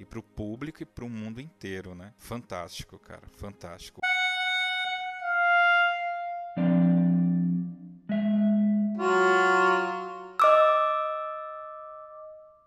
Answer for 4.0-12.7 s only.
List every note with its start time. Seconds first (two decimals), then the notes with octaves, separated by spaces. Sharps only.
4.03 F#5
5.22 F5
6.57 F3 C4 D4 D5
8.09 G#3 E5
8.98 F#3 F4 F#4
10.40 D#5 D6 E6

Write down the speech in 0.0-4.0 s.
E pro público e pro mundo inteiro, né? Fantástico, cara, fantástico.